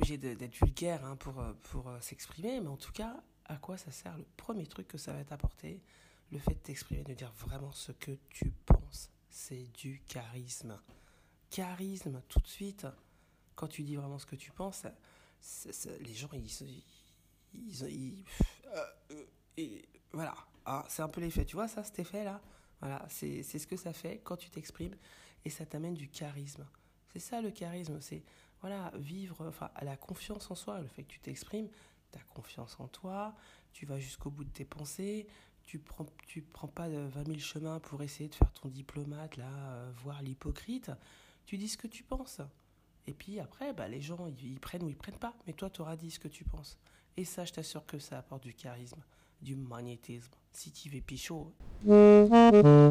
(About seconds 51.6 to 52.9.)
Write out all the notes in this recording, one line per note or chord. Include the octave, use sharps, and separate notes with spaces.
G#3
A#3
G#3
D3